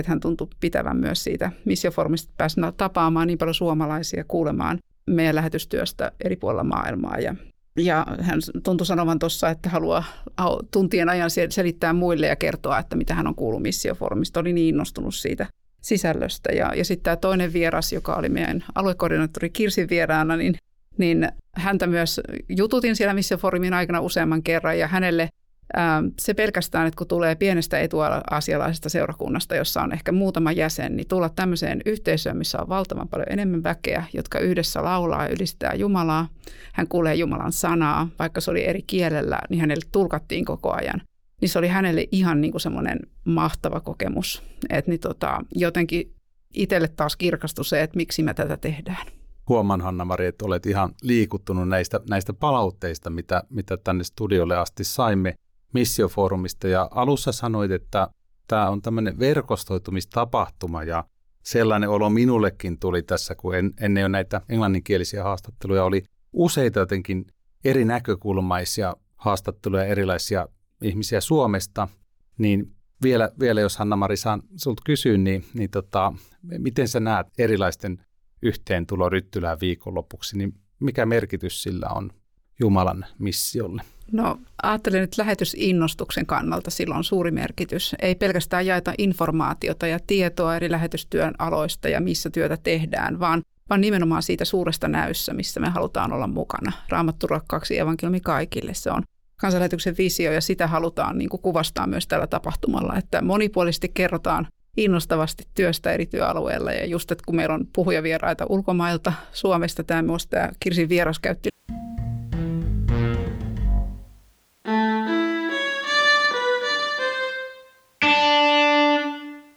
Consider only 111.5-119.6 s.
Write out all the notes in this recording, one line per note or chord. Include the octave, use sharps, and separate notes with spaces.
A#3
A#2
E3
G#1
A#2
F2
A1
A1
G1
A3
E4
C#5
D5
B4
D5
C5
D4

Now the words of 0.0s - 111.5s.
että hän tuntui pitävän myös siitä missioformista, pääsi tapaamaan niin paljon suomalaisia, kuulemaan meidän lähetystyöstä eri puolilla maailmaa. Ja ja hän tuntui sanovan tuossa, että haluaa tuntien ajan selittää muille ja kertoa, että mitä hän on kuullut missiofoorumista. Oli niin innostunut siitä sisällöstä. Ja, ja sitten tämä toinen vieras, joka oli meidän aluekoordinaattori Kirsin vieraana, niin, niin häntä myös jututin siellä missiofoorumin aikana useamman kerran ja hänelle se pelkästään, että kun tulee pienestä etuasialaisesta seurakunnasta, jossa on ehkä muutama jäsen, niin tulla tämmöiseen yhteisöön, missä on valtavan paljon enemmän väkeä, jotka yhdessä laulaa ja ylistää Jumalaa. Hän kuulee Jumalan sanaa, vaikka se oli eri kielellä, niin hänelle tulkattiin koko ajan. Niin se oli hänelle ihan niin kuin semmoinen mahtava kokemus. Että niin tota, jotenkin itselle taas kirkastui se, että miksi me tätä tehdään. Huomaan, Hanna-Mari, että olet ihan liikuttunut näistä, näistä palautteista, mitä, mitä tänne studiolle asti saimme missiofoorumista. Ja alussa sanoit, että tämä on tämmöinen verkostoitumistapahtuma ja sellainen olo minullekin tuli tässä, kun en, ennen jo näitä englanninkielisiä haastatteluja. Oli useita jotenkin eri näkökulmaisia haastatteluja erilaisia ihmisiä Suomesta, niin vielä, vielä jos Hanna-Mari saan sinulta kysyä, niin, niin tota, miten sä näet erilaisten yhteentulo Ryttylään viikonlopuksi, niin mikä merkitys sillä on Jumalan missiolle? No ajattelen, että lähetysinnostuksen kannalta sillä on suuri merkitys. Ei pelkästään jaeta informaatiota ja tietoa eri lähetystyön aloista ja missä työtä tehdään, vaan vaan nimenomaan siitä suuresta näyssä, missä me halutaan olla mukana. Raamattu rakkaaksi evankeliumi kaikille, se on kansanlähetyksen visio ja sitä halutaan niin kuin kuvastaa myös tällä tapahtumalla, että monipuolisesti kerrotaan innostavasti työstä eri työalueilla. Ja just, että kun meillä on puhujavieraita ulkomailta Suomesta, tämä myös tämä Kirsin vieras käytti